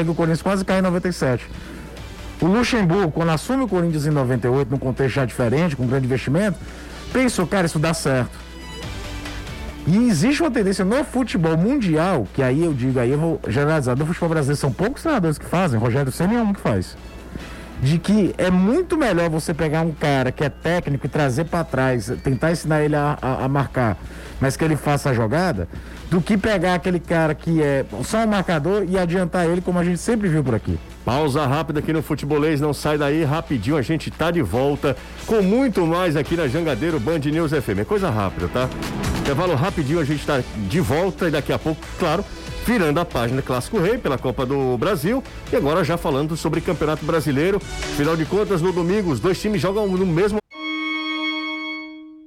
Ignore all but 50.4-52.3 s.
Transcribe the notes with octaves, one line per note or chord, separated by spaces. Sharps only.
D#4 C#6